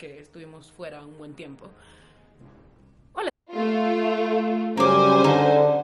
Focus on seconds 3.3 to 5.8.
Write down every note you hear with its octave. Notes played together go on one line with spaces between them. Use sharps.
A3 F4
F#2 C#3 G3 C#4 A#4 C5 G#5 D6
D3 D#4